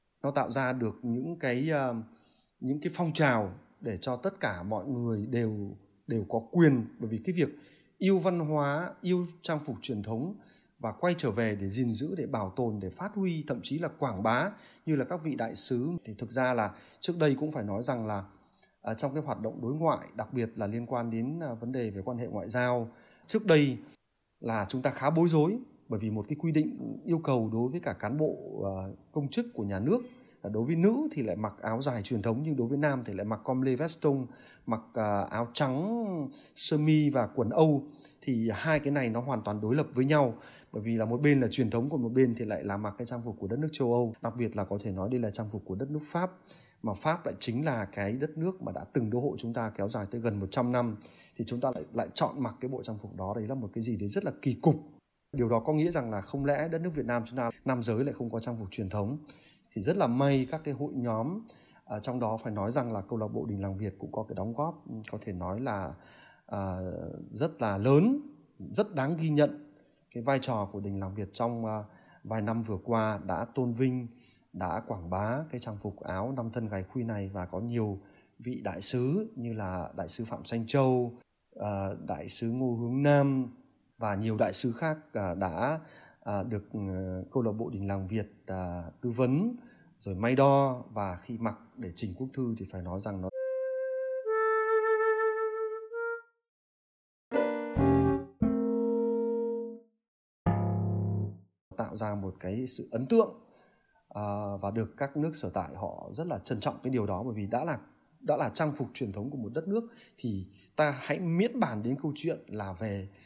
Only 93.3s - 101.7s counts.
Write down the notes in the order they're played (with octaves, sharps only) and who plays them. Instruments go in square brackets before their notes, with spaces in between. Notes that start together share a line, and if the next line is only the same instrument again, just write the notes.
[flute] C5
A4
A#4
[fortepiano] A#3 D4 B4
[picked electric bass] F1 [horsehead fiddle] C#4 G4
[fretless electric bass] A3 C4 [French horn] A#4
[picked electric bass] G#2 F3 G#3